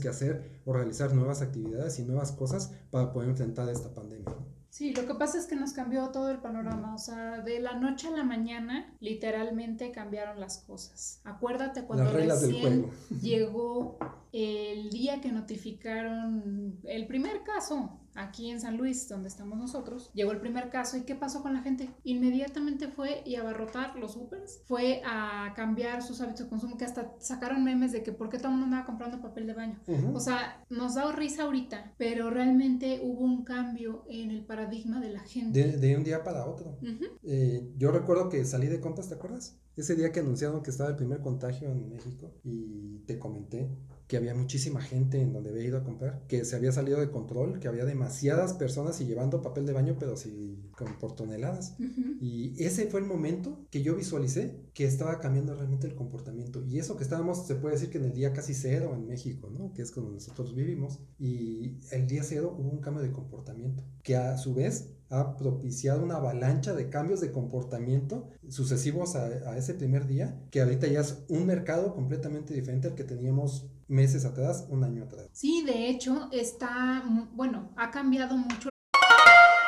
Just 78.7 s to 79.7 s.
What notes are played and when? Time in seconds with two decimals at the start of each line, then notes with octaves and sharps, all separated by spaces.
78.94 C#6
79.02 F#5
79.10 A#4
79.18 D#5
79.26 F5